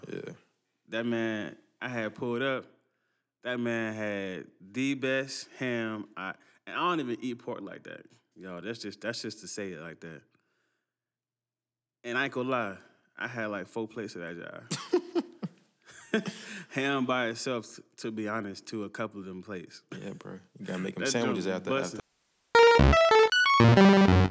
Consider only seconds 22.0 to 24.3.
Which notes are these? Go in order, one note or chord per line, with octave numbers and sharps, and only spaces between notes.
A#4
C#2
E5
A4
F#6
C#6
A#2
G3
F#2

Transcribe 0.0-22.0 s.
Yeah. That man, I had pulled up. That man had the best ham. I and I don't even eat pork like that, yo. That's just that's just to say it like that. And I ain't gonna lie, I had like four plates of that job. ham by itself, to be honest, to a couple of them plates. Yeah, bro. You gotta make them That sandwiches after bussin'.